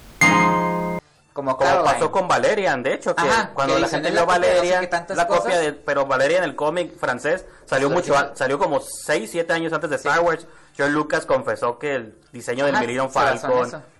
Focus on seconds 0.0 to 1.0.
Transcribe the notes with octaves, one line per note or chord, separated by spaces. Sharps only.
F3 G#3 D#4 C7